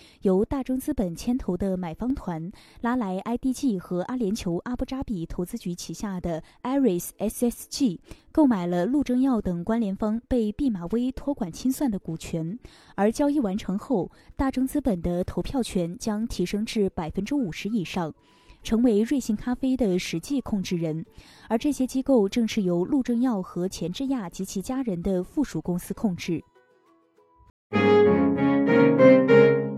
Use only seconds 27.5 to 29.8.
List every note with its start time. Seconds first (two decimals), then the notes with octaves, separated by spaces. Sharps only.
27.72 G#2 G3 A#3 C#4 G#4
28.04 F2 C#3 F3 G#3 C#4
28.35 C#3 G#3 C#4
28.66 C3 D#3 A#3 C#4 A#4
28.97 C3 G3 C4 C5
29.29 C#3 G#3 C4 A#4